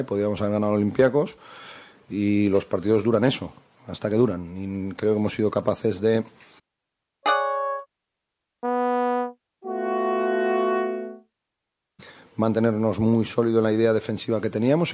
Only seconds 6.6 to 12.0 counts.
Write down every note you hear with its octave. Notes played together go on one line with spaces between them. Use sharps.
G#4 C#5 D5 F#5
B3
A3 B3 F4 F#4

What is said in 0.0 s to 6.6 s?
y podíamos haber ganado Olympiacos y los partidos duran eso, hasta que duran y creo que hemos sido capaces de